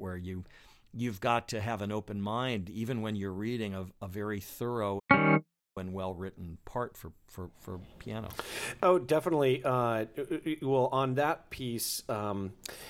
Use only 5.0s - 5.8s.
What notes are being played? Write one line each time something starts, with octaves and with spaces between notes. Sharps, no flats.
D#3 G3 C#4